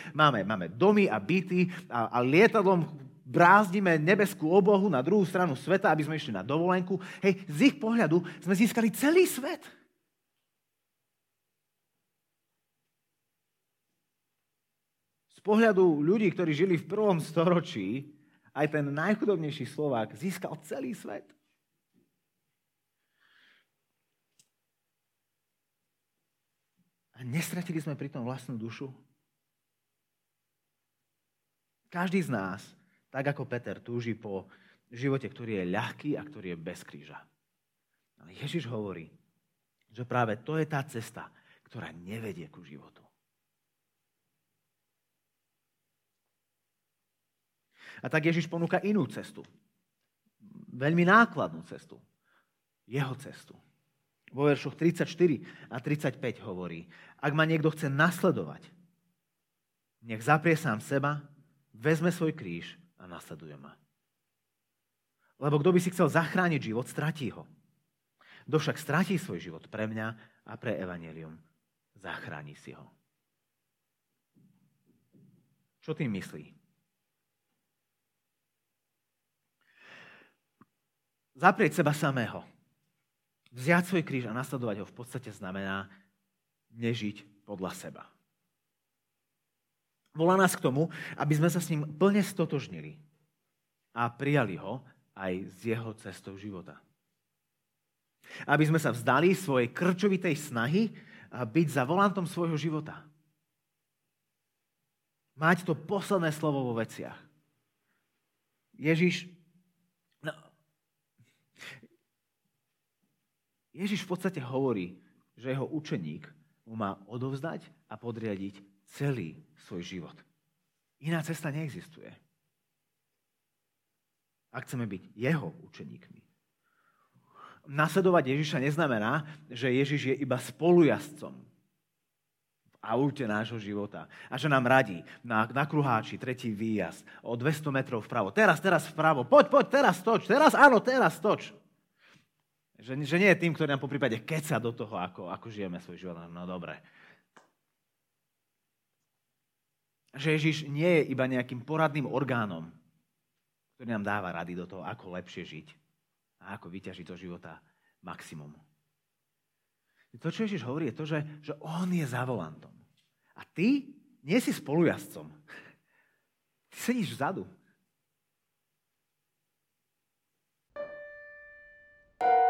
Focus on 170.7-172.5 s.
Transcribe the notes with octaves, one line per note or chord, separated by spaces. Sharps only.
D5
A#4 B4 F5 F#5